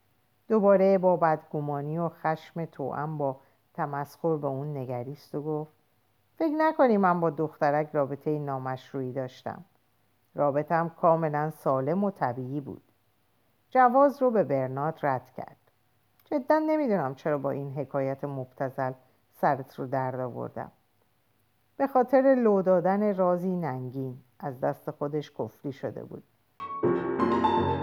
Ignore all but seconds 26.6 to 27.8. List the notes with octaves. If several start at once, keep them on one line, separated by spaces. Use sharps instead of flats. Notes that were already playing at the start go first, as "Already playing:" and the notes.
Already playing: C#6
C2 C3 F3
C2 A#2 F#3 C6
A#5
A5
F#1 F#2 C#3 F#3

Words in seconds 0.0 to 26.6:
دوباره با بدگمانی و خشم توام با تمسخر به اون نگریست و گفت فکر نکنی من با دخترک رابطه نامشروعی داشتم. رابطم کاملا سالم و طبیعی بود. جواز رو به برنارد رد کرد. جدا نمی‌دونم چرا با این حکایت مبتزل سرت رو درد آوردم. به خاطر لو دادن رازی ننگین از دست خودش کفری شده بود